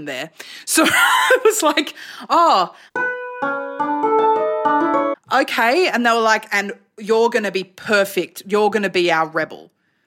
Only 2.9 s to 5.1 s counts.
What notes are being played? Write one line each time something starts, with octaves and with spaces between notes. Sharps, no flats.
B4
C#4
D4
A4
A5
D#5
D4
E4
C#5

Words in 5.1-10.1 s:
okay. And they were like, and you're gonna be perfect. You're gonna be our rebel,